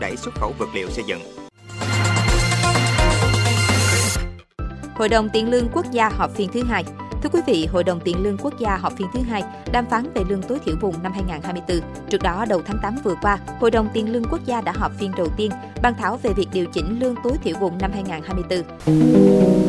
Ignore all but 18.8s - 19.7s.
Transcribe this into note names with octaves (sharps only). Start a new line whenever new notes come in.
D#3
B3
G3
D#4
F#3